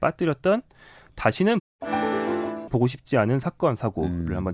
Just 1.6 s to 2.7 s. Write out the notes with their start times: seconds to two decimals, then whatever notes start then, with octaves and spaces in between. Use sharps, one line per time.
1.82 E3 A3 D4 E5
1.93 G5
2.03 A4
2.13 G4
2.27 F4
2.43 E4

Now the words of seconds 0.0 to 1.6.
빠뜨렸던 다시는